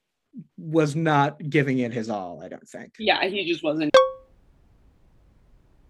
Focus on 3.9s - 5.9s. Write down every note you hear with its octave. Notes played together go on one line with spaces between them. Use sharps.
C5 C#6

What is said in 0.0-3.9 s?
was not giving it his all. I don't think. Yeah, he just wasn't.